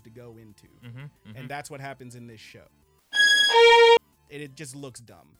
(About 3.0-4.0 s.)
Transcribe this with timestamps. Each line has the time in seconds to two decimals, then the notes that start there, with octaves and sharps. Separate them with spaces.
3.17 G#6
3.54 A#4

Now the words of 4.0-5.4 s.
It, it just looks dumb.